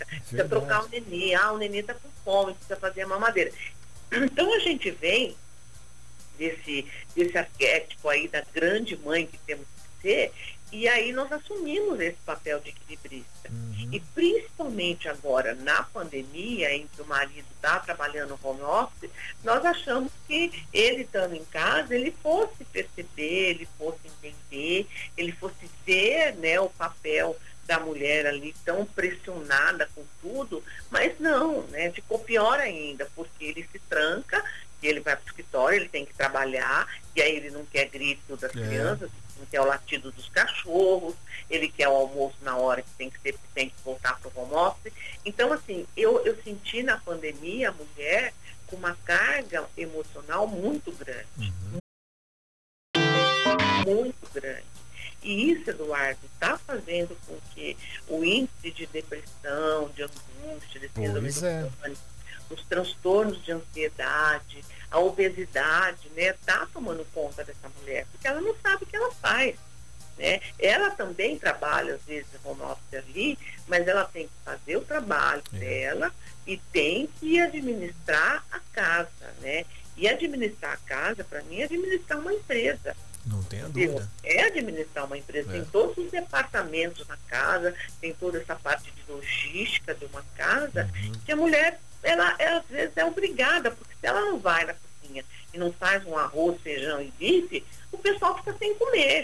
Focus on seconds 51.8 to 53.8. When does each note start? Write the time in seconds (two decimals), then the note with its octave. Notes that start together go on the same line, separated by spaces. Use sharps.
52.95 D3 E3 G4
53.15 C5
53.45 F2 D#5 B5
53.60 G2 B4